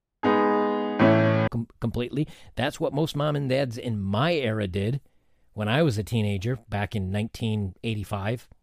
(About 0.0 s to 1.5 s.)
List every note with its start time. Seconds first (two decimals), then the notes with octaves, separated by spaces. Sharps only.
0.23 G#3 B3 D#4 G#4
0.99 A2 E3 A3 C#4